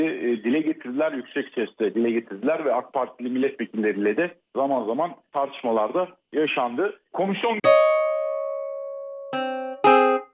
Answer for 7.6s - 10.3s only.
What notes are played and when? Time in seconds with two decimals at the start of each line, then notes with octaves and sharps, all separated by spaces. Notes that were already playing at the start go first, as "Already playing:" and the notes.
7.64 C#5 D#5
9.33 C4
9.84 C4 G#4